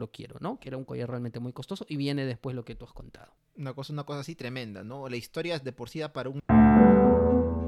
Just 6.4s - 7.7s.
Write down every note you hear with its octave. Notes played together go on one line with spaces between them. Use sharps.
D2
G3 B3
E2
E2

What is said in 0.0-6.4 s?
lo quiero, ¿no? Que era un collar realmente muy costoso y viene después lo que tú has contado. Una cosa, una cosa así tremenda, ¿no? La historia es de por sí para un